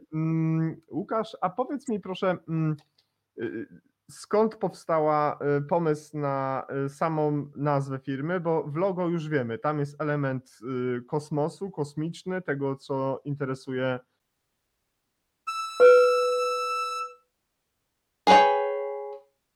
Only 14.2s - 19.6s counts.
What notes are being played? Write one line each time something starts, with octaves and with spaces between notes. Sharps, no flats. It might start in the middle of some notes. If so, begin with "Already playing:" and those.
E6
B4
G#4 A#4 B4 C#5 G5